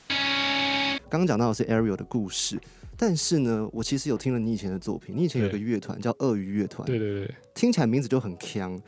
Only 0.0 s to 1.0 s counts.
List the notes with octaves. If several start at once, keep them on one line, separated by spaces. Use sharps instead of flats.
C#4 D#4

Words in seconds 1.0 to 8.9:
刚刚讲到的是 Ariel 的故事，但是呢，我其实有听了你以前的作品，你以前有个乐团叫鳄鱼乐团，对对对，听起来名字就很强。